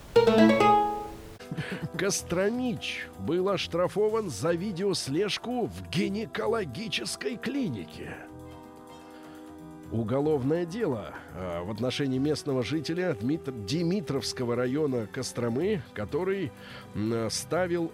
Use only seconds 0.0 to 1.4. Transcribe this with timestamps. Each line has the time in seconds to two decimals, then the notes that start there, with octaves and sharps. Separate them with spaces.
0.16 A#4
0.27 A3
0.38 E4
0.49 C#5
0.60 G#4